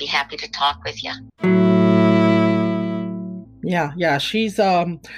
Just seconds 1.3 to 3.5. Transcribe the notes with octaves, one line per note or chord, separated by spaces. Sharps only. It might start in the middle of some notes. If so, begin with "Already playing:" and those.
A2 F#3 E4